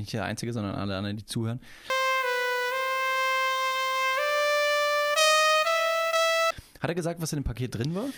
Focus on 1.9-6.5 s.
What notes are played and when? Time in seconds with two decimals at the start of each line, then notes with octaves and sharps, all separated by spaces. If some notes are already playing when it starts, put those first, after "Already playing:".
Already playing: C5
2.24 B4
2.72 C5
4.18 D5
5.16 D#5
5.65 E5
6.13 E5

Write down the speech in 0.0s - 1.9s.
ich nicht der Einzige, sondern alle anderen, die zuhören.